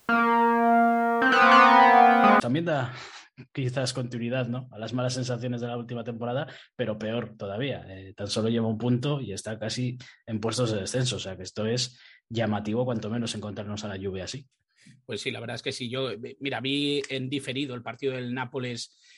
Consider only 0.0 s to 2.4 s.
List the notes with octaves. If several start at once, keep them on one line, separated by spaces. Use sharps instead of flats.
A#3
C4
B3
A#3
B3
G#3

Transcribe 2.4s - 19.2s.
también da quizás continuidad ¿no? a las malas sensaciones de la última temporada, pero peor todavía. Eh, tan solo lleva un punto y está casi en puestos de descenso, o sea que esto es llamativo cuanto menos encontrarnos a la Juve así. Pues sí, la verdad es que sí. Yo, mira, vi en diferido el partido del Nápoles